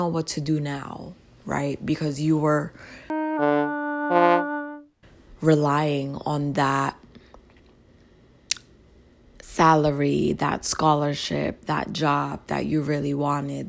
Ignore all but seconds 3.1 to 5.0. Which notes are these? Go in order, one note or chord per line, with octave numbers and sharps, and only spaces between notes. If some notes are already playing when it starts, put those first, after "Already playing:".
Already playing: D#4
D3 D4
F3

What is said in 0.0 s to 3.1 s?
know what to do now, right? Because you were